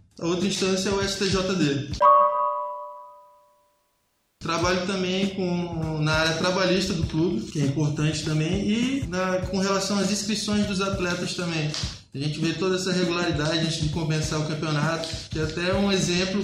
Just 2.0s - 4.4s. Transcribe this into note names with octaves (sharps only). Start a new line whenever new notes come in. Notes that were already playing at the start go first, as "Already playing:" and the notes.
D5 B5 C#6 D#6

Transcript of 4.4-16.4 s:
Trabalho também com, na área trabalhista do clube, que é importante também, e na, com relação às inscrições dos atletas também. A gente vê toda essa regularidade antes de começar o campeonato, que até um exemplo